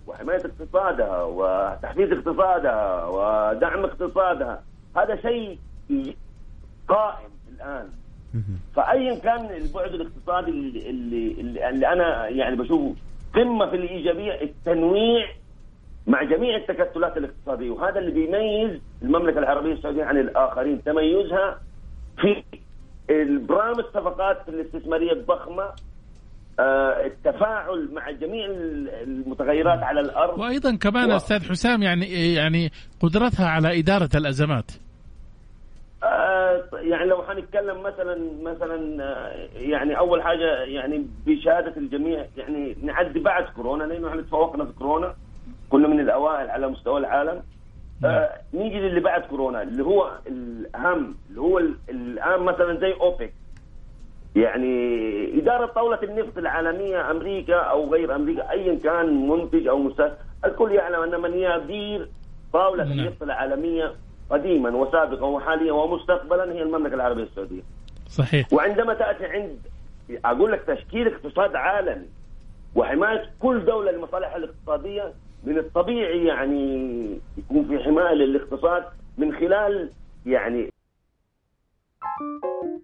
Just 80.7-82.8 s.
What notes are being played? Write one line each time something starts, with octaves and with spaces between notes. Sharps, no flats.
G#5 A5 C6 E6
D4 D6
F#4 C5 C#5 G#5
D#4 F4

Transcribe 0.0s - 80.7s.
وحماية اقتصادها وتحفيز اقتصادها ودعم اقتصادها. هذا شيء قائم الآن. فايا كان البعد الاقتصادي اللي, اللي, اللي, اللي أنا يعني بشوفه قمة في الإيجابية التنويع مع جميع التكتلات الاقتصادية. وهذا اللي بيميز المملكة العربية السعودية عن الآخرين. تميزها في البرامج الصفقات الاستثمارية الضخمة آه، التفاعل مع جميع المتغيرات على الأرض. وأيضا كمان و- أستاذ حسام يعني يعني قدرتها على إدارة الأزمات. آه، يعني لو حنتكلم مثلا مثلا آه، يعني أول حاجة يعني بشهادة الجميع يعني نعدي بعد كورونا لأنه إحنا تفوقنا في كورونا. كنا من الأوائل على مستوى العالم. آه نيجي للي بعد كورونا اللي هو الأهم اللي هو ال- الان مثلا زي أوبك. يعني إدارة طاولة النفط العالمية أمريكا أو غير أمريكا أيا كان منتج أو مستهلك الكل يعلم أن من يدير طاولة نعم. النفط العالمية قديما وسابقا وحاليا ومستقبلا هي المملكة العربية السعودية. صحيح. وعندما تأتي عند أقول لك تشكيل اقتصاد عالمي وحماية كل دولة لمصالحها الاقتصادية من الطبيعي يعني يكون في حماية للاقتصاد من خلال يعني